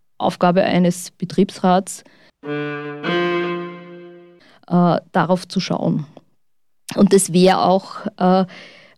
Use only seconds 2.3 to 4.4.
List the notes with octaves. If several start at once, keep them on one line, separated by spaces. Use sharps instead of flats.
D3
F3